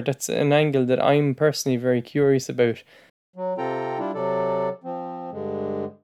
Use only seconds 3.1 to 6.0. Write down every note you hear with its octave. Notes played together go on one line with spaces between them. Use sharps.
F#3
C3 C4 F4 A4 G5 A#5
G3 D4 E4 F4
C3 F#3 A4 D5
F3 C4
G2 D3 G#3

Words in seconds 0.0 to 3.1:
That's an angle that I'm personally very curious about.